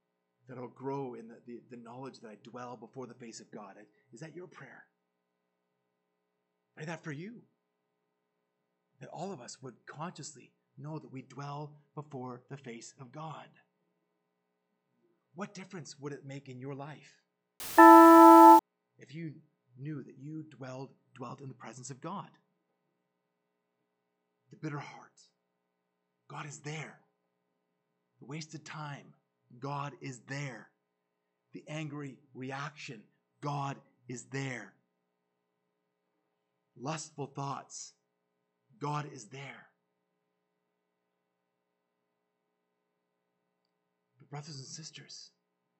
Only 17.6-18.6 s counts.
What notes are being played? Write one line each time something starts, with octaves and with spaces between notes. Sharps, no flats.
E4 A5